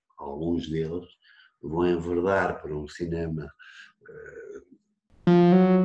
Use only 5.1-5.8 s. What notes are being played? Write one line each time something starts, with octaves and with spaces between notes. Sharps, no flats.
F3
F#3